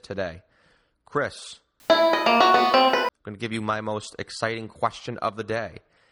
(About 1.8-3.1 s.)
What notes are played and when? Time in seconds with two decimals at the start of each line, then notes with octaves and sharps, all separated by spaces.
1.90 E4
2.13 D#5
2.26 A#3
2.40 F#4
2.54 B3
2.74 C4
2.93 B4